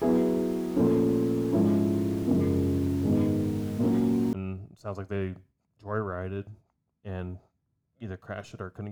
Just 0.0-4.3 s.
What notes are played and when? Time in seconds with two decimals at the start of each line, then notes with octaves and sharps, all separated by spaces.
0.02 F#3 B3 E4 G#4
0.76 A#2 F3 A3 C#4
1.53 G#2 F3 G#3 C#4 E4
2.27 F#2 C#3 F3 G#3
3.03 G#2 D#3 G#3 B3
3.79 A#2 F#3 A#3 C#4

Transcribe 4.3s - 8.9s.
and it sounds like they joyrided and either crashed it or couldn't